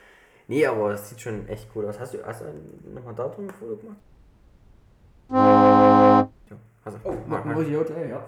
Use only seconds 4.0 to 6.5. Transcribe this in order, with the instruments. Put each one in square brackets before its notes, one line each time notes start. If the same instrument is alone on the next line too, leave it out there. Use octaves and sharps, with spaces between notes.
[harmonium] G#2 C4